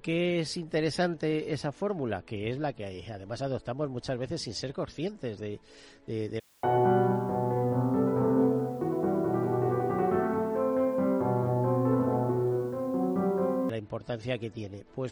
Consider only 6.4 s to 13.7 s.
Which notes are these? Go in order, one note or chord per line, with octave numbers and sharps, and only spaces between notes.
B2 F#4 F#5
G3
G3
B2
B3
C3
G3 A4
B4
C3 A3 A4
B3
B3
E3 F#4
E4
G3 F#4
E4
B2 F#4
G4
B2 F#4
G4
F#4
B3 G4
F#4
F#3 G4
F#4
A3 A4
A3
C4
C4
G3
B2
B2
C4
B3 A4
B4
A3 A4
B2
B3 F#4
B3
C4
F#3
F#3 G3 G4
C4